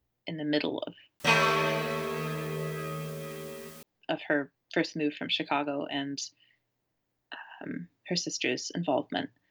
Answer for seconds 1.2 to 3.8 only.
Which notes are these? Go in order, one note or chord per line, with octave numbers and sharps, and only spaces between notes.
D#2 A3